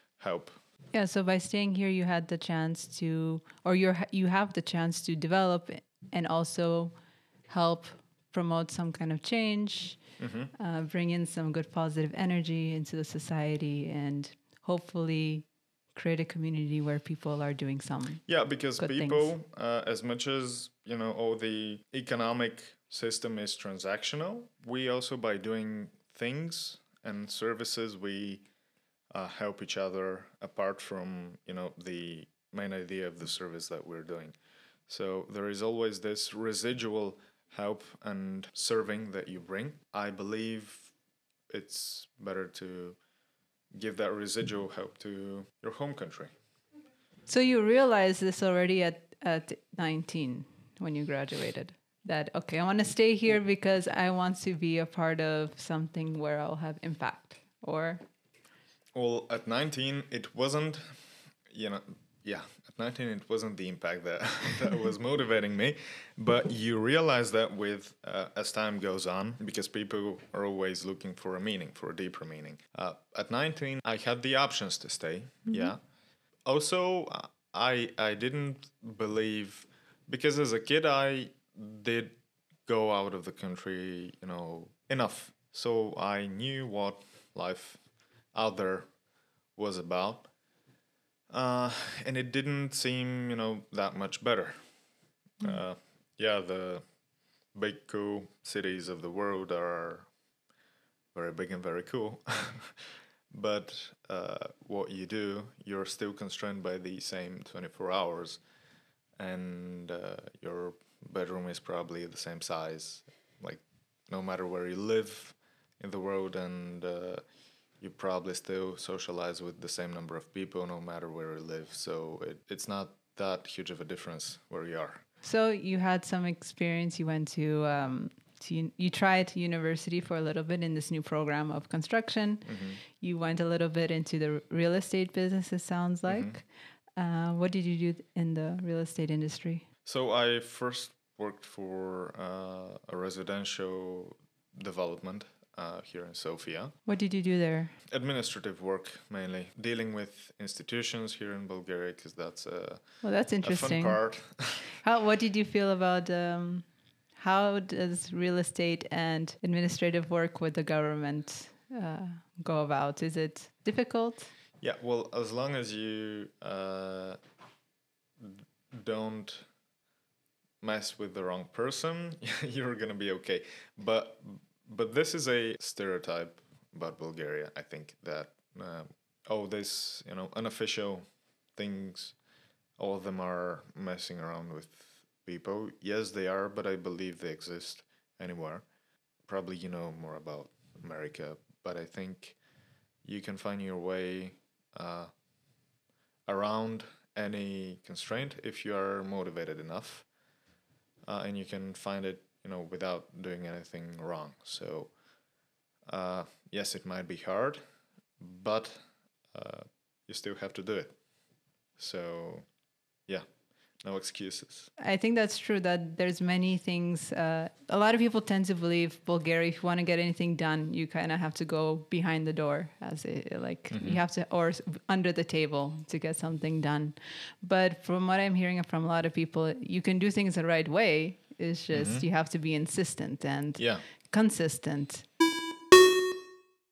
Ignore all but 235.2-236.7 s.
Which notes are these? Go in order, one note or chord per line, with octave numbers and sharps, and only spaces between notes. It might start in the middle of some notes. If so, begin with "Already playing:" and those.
Already playing: E4
F#4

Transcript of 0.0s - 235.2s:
help. Yeah, so by staying here you had the chance to or you're you have the chance to develop and also help promote some kind of change, uh, bring in some good positive energy into the society and hopefully create a community where people are doing some Yeah, because people, uh, as much as you know, all the economic system is transactional, we also by doing things and services, we uh, help each other apart from you know the main idea of the service that we're doing. So there is always this residual help and serving that you bring. I believe it's better to give that residual help to your home country. So you realized this already at, at 19 when you graduated that, okay, I want to stay here because I want to be a part of something where I'll have impact. Or, Well, at 19, it wasn't, you know, yeah, at 19, it wasn't the impact that, that was motivating me. But you realize that with, uh, as time goes on, because people are always looking for a meaning, for a deeper meaning. Uh, at 19, I had the options to stay, yeah. Also, uh, I, I didn't believe, because as a kid, I did go out of the country, you know, enough. So I knew what life out there was about. Uh, and it didn't seem, you know, that much better. Uh, yeah, the big cool cities of the world are very big and very cool. but uh, what you do, you're still constrained by the same 24 hours. And uh, your bedroom is probably the same size, like no matter where you live in the world, and uh, you probably still socialize with the same number of people no matter where you live. So it, it's not that huge of a difference where you are. so you had some experience. You went to, um, to you tried university for a little bit in this new program of construction. You went a little bit into the real estate business, it sounds like. Uh, what did you do in the real estate industry? So I first worked for uh, a residential development uh, here in Sofia. What did you do there? Administrative work mainly, dealing with institutions here in Bulgaria because that's a, Well, that's interesting. part. How? What did you feel about? Um, how does real estate and administrative work with the government uh, go about? Is it difficult? Yeah, well, as long as you uh, don't mess with the wrong person, you're gonna be okay. But but this is a stereotype about Bulgaria. I think that uh, oh, this you know unofficial things, all of them are messing around with people. Yes, they are, but I believe they exist anywhere. Probably you know more about America, but I think you can find your way uh, around any constraint if you are motivated enough, uh, and you can find it you know without doing anything wrong. So uh, yes, it might be hard, but uh, you still have to do it. So yeah no excuses i think that's true that there's many things uh, a lot of people tend to believe bulgaria if you want to get anything done you kind of have to go behind the door as it, like mm-hmm. you have to or under the table to get something done but from what i'm hearing from a lot of people you can do things the right way it's just mm-hmm. you have to be insistent and yeah. consistent